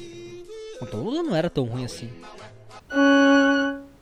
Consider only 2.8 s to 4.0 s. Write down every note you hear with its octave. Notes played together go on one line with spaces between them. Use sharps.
C#4 F#6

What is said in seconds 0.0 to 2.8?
Então o Lula não era tão ruim assim.